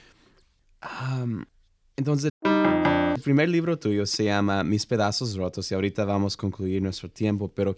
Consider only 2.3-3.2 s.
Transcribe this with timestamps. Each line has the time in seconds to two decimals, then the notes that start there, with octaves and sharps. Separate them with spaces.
2.44 G3 D#4
2.65 F2
2.85 F2 D4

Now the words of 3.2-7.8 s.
el primer libro tuyo se llama Mis pedazos rotos y ahorita vamos a concluir nuestro tiempo, pero